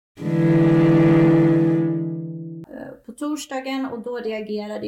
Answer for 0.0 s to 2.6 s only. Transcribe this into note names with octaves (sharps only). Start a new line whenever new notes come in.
D3 E3 G#3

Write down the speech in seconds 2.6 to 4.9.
eh, på torsdagen och då reagerade